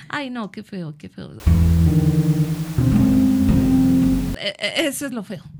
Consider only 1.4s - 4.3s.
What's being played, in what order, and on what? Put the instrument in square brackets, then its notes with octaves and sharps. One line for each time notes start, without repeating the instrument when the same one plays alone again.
[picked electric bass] E2 G#2 [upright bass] E3
[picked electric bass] D3 D#3
B2 D3 C4
[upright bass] F#2 G3 [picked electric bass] G#3 B3 C4
[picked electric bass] C3 F3 C4 [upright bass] D#3 G3
[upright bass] F#1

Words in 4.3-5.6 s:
Eso es lo feo.